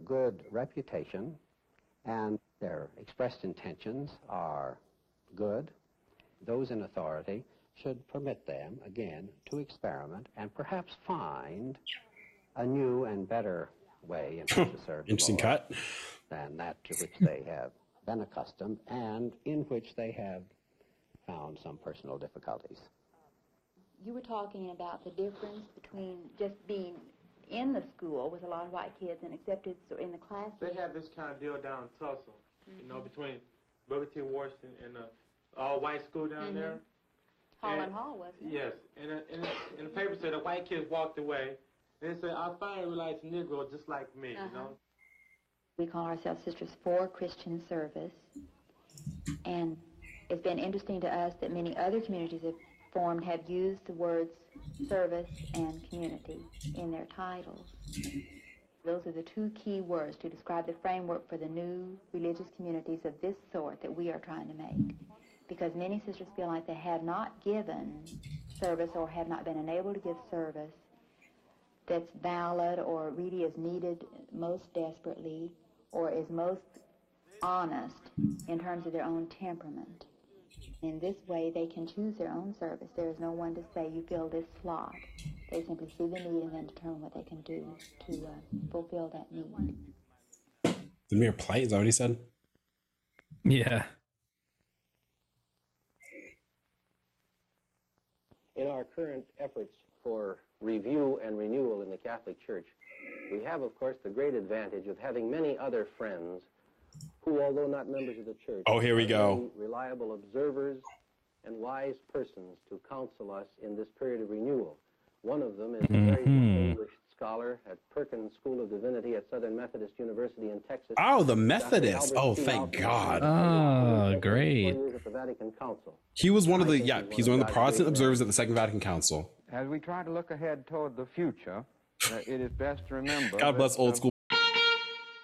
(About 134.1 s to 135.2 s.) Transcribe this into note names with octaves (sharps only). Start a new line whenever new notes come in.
A#4
A#4